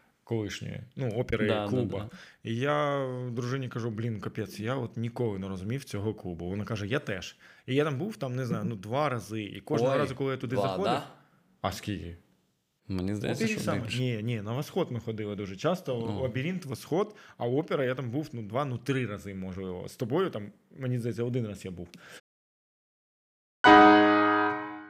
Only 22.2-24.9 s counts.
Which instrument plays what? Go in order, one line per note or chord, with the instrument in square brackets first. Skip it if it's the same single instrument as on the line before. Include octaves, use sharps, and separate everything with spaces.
[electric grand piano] G#2 D#4 G#4 F#5 B5 F#6